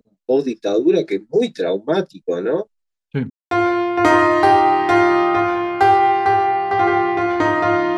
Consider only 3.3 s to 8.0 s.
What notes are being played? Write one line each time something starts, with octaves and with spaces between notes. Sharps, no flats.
F4
F4
D#4
F4
G4
F4
F4
G4
G4
G4
F4
G4
F4
D#4
F4